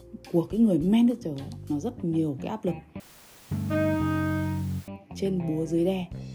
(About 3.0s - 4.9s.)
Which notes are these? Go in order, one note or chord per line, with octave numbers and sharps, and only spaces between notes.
G2 D3 A3
D#4
F#2 C#3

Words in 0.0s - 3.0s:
của cái người manager nó rất nhiều cái áp lực